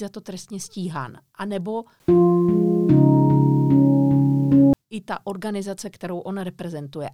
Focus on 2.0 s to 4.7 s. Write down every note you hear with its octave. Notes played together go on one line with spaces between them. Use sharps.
F3 F4
G#3
C#3 D#4
C#3
C#4
C#3
C#4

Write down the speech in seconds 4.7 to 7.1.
i ta organizace, kterou on reprezentuje.